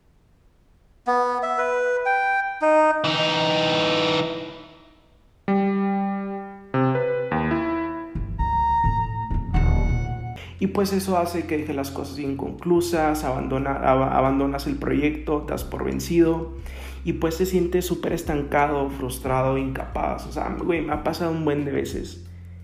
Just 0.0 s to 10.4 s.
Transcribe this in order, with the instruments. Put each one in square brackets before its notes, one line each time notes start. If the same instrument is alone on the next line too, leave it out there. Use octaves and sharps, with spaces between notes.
[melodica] B3
E5
B4
G5
D#4
[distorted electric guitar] E3 D#4
[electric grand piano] G3
C3
B4
D#2
E4
[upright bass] G1
[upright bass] C#2 D3 [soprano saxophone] A#5
[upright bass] A2 B3
F2 B3
[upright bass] D#1 D2 [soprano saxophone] F#5
[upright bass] A#2 C#3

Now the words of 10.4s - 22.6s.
Y pues eso hace que dejes las cosas inconclusas, abandona, abandonas el proyecto, te das por vencido y pues te sientes súper estancado, frustrado, incapaz. O sea, güey, me ha pasado un buen de veces.